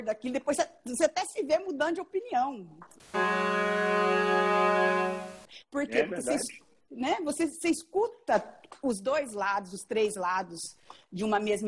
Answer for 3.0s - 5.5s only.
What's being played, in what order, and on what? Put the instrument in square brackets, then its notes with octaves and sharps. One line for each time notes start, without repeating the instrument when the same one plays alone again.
[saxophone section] F#3 G#3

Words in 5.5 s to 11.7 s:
Por quê? É Porque você né? Você, você escuta os dois lados, os três lados de uma mesma